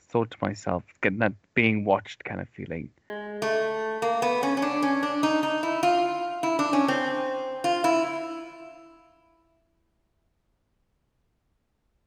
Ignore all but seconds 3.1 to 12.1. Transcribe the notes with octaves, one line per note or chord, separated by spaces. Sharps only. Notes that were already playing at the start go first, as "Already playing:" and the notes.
Already playing: G#3
A3
A#3
B3
C#4
C#4
D4
C#4
D4
D#4
D#4
E4
F4
E4
D4
C#4
C4
F4
E4